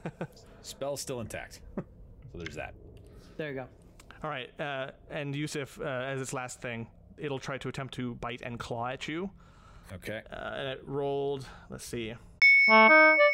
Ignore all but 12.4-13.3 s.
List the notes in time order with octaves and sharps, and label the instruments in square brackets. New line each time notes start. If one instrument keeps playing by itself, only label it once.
[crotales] C#7
[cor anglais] A3
D#4
D5